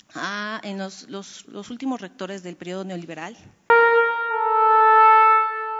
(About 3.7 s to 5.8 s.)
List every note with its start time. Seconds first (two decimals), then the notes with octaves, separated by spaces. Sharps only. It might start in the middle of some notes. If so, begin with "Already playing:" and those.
Already playing: A#4
4.31 A4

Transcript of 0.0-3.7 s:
los, los, últimos rectores del periodo neoliberal,